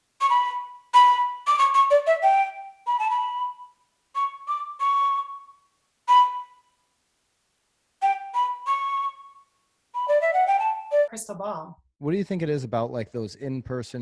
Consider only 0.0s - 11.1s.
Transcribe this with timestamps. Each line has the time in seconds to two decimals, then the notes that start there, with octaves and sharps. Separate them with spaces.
0.21 C#6
0.30 B5
0.94 B5
1.47 D6
1.59 C#6
1.74 C#6
1.91 D5
2.07 E5
2.23 G5
2.87 B5
2.99 A5
3.11 B5
4.15 C#6
4.48 D6
4.80 C#6
6.08 B5
8.02 G5
8.34 B5
8.67 C#6
9.95 B5
10.08 D5
10.21 E5
10.33 F#5
10.47 G5
10.59 A5
10.92 D5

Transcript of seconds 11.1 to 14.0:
crystal ball. What do you think it is about like those in-person